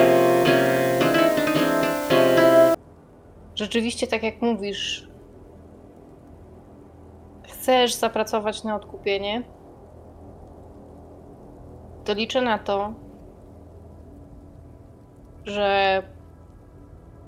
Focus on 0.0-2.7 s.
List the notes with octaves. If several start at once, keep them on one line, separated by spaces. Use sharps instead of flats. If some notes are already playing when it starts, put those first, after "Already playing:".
Already playing: C3 F3 A#3 C#4 G#4
C3 F3 A#3 C#4
E3 G#3 C4 D4
D#4 E4
D4
D#4
E3 G#3 C4 D4
D4
C3 F3 G#3 C#4
E4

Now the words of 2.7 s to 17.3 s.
rzeczywiście, tak jak mówisz, chcesz zapracować na odkupienie, to liczę na to, że